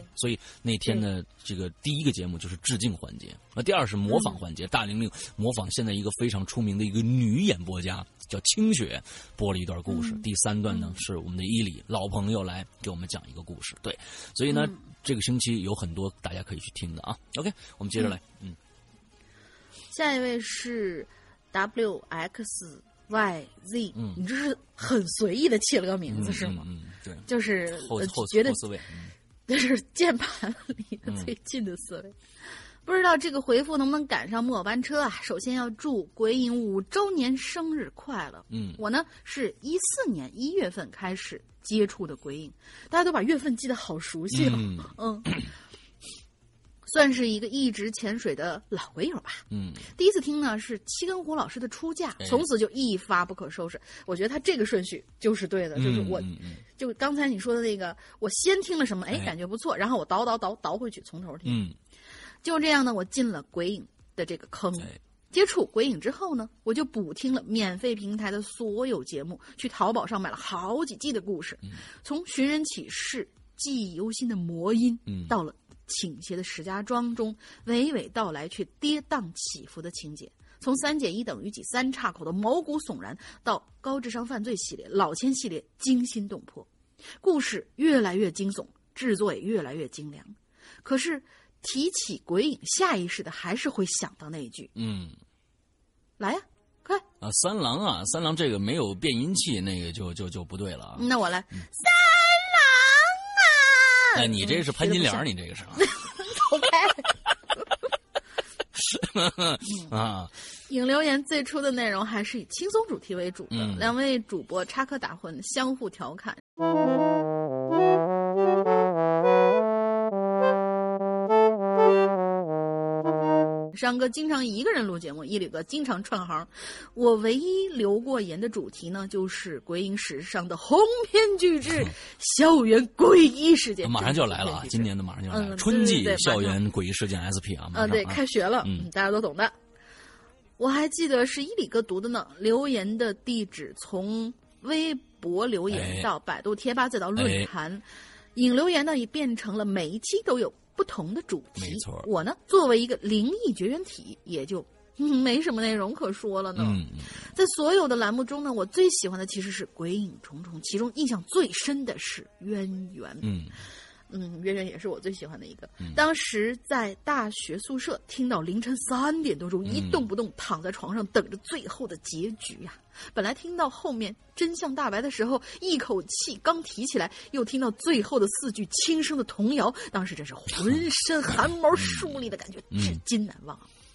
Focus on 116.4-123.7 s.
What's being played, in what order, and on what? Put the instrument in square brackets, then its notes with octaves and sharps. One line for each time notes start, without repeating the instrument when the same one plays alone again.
[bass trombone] E3 [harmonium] E4
[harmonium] D#4
C4
D#4
[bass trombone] D#3
C3
[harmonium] E4
[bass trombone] E3 [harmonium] F#4
[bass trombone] F#3
[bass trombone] G3 [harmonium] G4
[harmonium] F#4
G4
[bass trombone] F#3 [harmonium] A4
[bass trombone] E3
[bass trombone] F#3 [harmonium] B4
[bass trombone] A3
G3
[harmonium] C5
[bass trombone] G3
[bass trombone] A3 [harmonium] A4
[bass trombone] G3
[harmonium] A4
G4
[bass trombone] F#3
D#3
[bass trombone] D#3 [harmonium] E4
[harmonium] D#4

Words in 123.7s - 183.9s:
山哥经常一个人录节目，伊里哥经常串行。我唯一留过言的主题呢，就是鬼影史上的鸿篇巨制——校园诡异事件。马上就要来了啊！今年的马上就要来了，嗯春季校园诡异事件 SP 啊，马啊，对，开学了，嗯嗯，大家都懂的。我还记得是伊里哥读的呢，留言的地址从微博留哎言到百度贴吧再到论坛，引留言呢也变成了每一期都有不同的主题。没错我呢作为一个灵异绝缘体，也就。嗯，没什么内容可说了呢。嗯，在所有的栏目中呢，我最喜欢的其实是《鬼影重重》，其中印象最深的是渊源。嗯嗯，圆圆也是我最喜欢的一个。当时在大学宿舍听到凌晨三点多钟，一动不动躺在床上等着最后的结局呀、本来听到后面真相大白的时候，一口气刚提起来，又听到最后的四句轻声的童谣，当时真是浑身汗毛竖立的感觉，至今难忘。